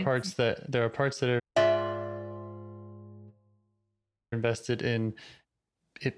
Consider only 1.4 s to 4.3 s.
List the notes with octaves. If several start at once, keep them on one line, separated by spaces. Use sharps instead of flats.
G#2 F4 D5 E5